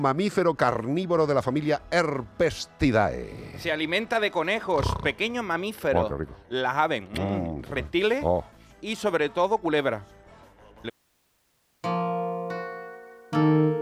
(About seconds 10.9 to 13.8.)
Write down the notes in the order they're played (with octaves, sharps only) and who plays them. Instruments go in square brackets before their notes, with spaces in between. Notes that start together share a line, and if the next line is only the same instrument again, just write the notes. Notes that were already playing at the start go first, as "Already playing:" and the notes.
[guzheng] F3 A#3
F#4
[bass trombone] D#3 [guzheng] A#3 A4